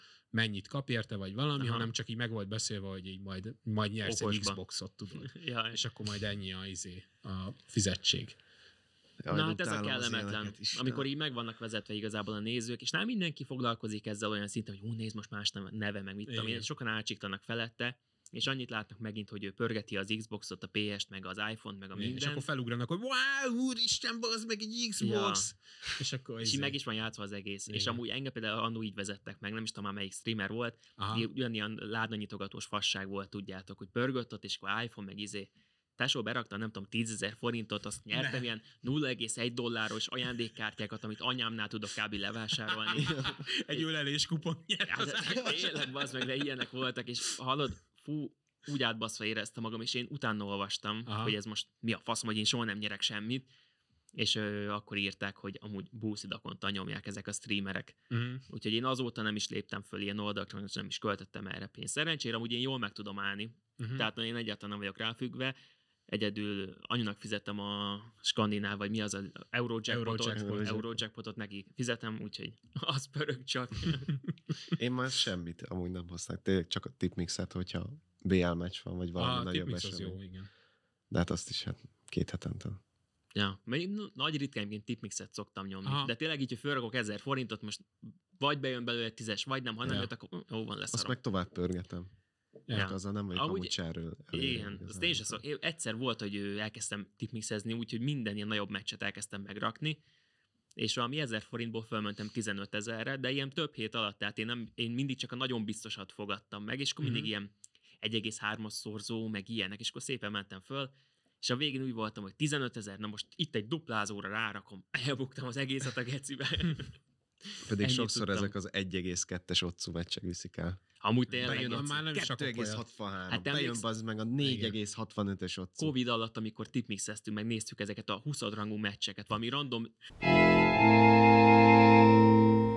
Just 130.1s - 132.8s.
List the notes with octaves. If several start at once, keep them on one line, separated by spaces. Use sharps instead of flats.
F1 E5 F5 G#5 A5 B5
A2 C4 A#4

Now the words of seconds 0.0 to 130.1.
mennyit kap érte, vagy valami, Aha. hanem csak így meg volt beszélve, hogy így majd, majd nyersz egy Okosba. Xboxot, tudod. Ja, És akkor majd ennyi a, izé, a fizetség. Jaj, Na hát ez a kellemetlen, is. amikor így meg vannak vezetve igazából a nézők, és nem mindenki foglalkozik ezzel olyan szinten, hogy hú, nézd most más neve- meg mit tudom én, sokan átsiktanak felette, és annyit látnak megint, hogy ő pörgeti az Xboxot, a PS-t, meg az iPhone-t, meg a És minden, akkor felugranak, hogy wow, úristen, az meg egy Xbox! És akkor és izé- így meg is van játszva az egész. És Igen. amúgy engem például annó így vezettek meg, nem is tudom már melyik streamer volt, ugyanilyen ládanyitogatós fasság volt, tudjátok, hogy pörgött ott, és akkor iPhone, meg izé, tesó berakta, nem tudom, 10 ezer forintot, azt nyertem Ne. ilyen 0,1 dolláros ajándékkártyákat, amit anyámnál tudok kb. levásárolni. egy ölelés kupon Hát, az tényleg, bazd meg, de ilyenek voltak, és hallod, fú, úgy átbaszva éreztem magam, és én utána olvastam, Aha. hogy ez most mi a fasz, hogy én soha nem nyerek semmit, és ö, akkor írták, hogy amúgy búszidakonta nyomják ezek a streamerek. Uh-huh. Úgyhogy én azóta nem is léptem föl ilyen oldalakra, nem is költöttem erre pénzt. Szerencsére amúgy én jól meg tudom állni, uh-huh. tehát én egyáltalán nem vagyok ráfüggve. Egyedül anyunak fizettem a skandináv, vagy mi az az Eurojackpotot, Eurojackpot. Eurojackpotot neki fizetem, úgyhogy az pörög csak. Én már semmit amúgy nem használok. Tényleg csak a tipmixet, hogyha BL meccs van, vagy valami A nagyobb tipmix az esemény. jó, igen. De hát azt is hát két hetente. ja, én nagy ritkánként tipmixet szoktam nyomni. Aha. De tényleg így, hogy fölrakok ezer forintot, most vagy bejön belőle tízes, vagy nem, ha nem Ja. jött, akkor jó van, lesz Azt meg tovább pörgetem. Ja. Ja. Azzal nem vagyok Amúgy- amúgy cserről. Igen, azt én sem. Én egyszer volt, hogy elkezdtem tipmixezni, úgyhogy minden ilyen nagyobb meccset elkezdtem megrakni, és valami 1000 forintból fölmentem 15 ezerre, de ilyen több hét alatt, tehát én, nem, én mindig csak a nagyon biztosat fogadtam meg, és akkor mindig Mhm. ilyen 1,3-as szorzó, meg ilyenek, és akkor szépen mentem föl, és a végén úgy voltam, hogy 15 ezer, na most itt egy duplázóra rárakom, elbuktam az egészet a gecibe. Pedig Ennyit sokszor tudtam. ezek az 1,2-es otcú meccsek viszik el. Amúgy tényleg, Bejön Geci. a már nem is akarok 2,63. Hát bejön az meg a 4,65-ös otcú. Covid alatt, amikor tipmixeztünk, meg néztük ezeket a 20 rangú meccseket, valami random,